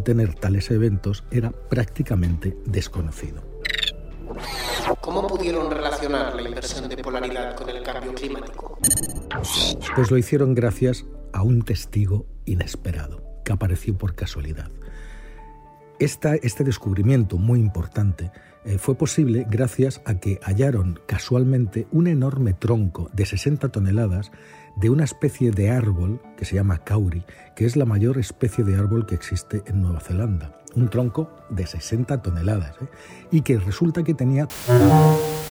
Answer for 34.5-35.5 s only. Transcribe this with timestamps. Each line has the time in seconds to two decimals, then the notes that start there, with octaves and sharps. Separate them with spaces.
34.68 B2
34.79 G2
34.90 D#3